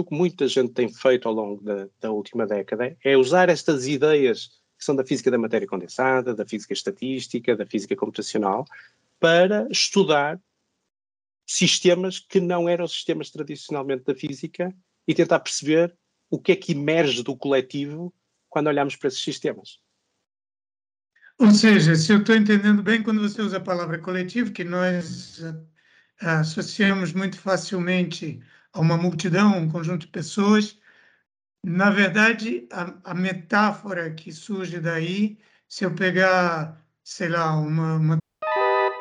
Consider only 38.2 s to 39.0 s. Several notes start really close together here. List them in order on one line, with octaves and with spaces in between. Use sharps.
D#5 A5 B5 G4 B4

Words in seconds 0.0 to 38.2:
que muita gente tem feito ao longo da, da última década, é usar estas ideias que são da física da matéria condensada, da física estatística, da física computacional, para estudar sistemas que não eram sistemas tradicionalmente da física e tentar perceber o que é que emerge do coletivo quando olhamos para esses sistemas. Ou seja, se eu estou entendendo bem, quando você usa a palavra coletivo, que nós associamos muito facilmente a uma multidão, um conjunto de pessoas, na verdade, a, a metáfora que surge daí, se eu pegar, sei lá, uma, uma